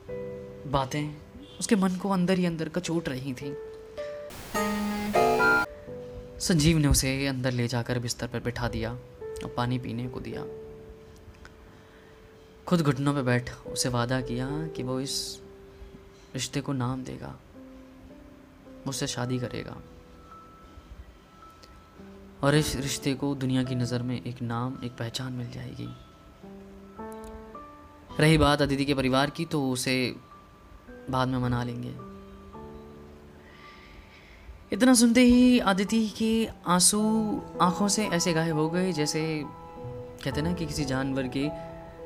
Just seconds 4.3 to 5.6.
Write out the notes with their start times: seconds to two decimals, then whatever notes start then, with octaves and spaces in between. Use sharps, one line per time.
4.55 G#3 G#4 A4 D#5 A#5
5.14 B2 D3 D5 D#5 F5 F#5 G#5
5.39 D#4 B4 F6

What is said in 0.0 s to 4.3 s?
बातें उसके मन को अंदर ही अंदर कचोट रही थी।